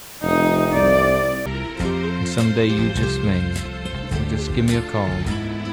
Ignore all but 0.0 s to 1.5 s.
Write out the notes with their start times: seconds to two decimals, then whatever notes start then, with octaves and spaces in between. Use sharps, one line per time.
0.22 F1 D#4
0.72 C2 D5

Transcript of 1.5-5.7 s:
and someday you just may, just give me a call.